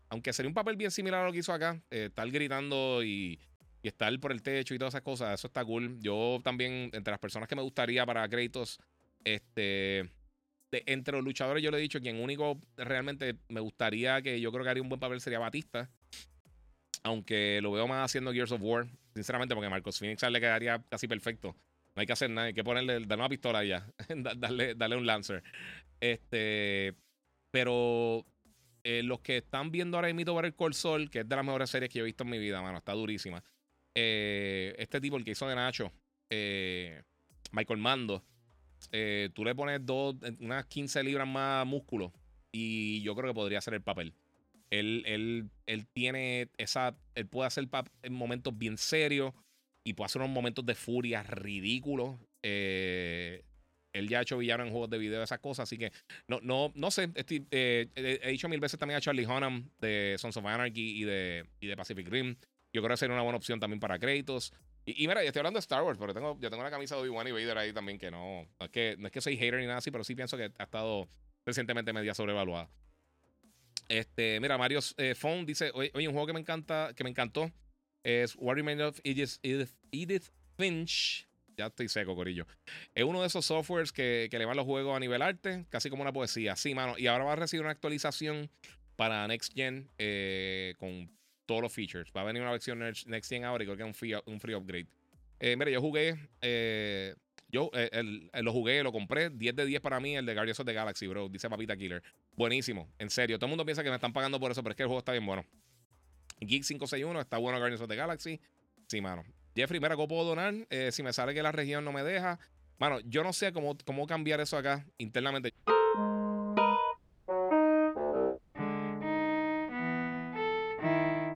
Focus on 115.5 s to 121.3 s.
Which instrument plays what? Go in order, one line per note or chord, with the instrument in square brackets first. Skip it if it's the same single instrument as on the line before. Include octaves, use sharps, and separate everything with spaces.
[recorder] A4 [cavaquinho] A#4 C5 D#6
[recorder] G#3
[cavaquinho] A#4 B4 D#5
[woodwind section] F#3
D#4
D2
C2
[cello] D3 G#3
D#4
E3 B3
A4
D#3 E4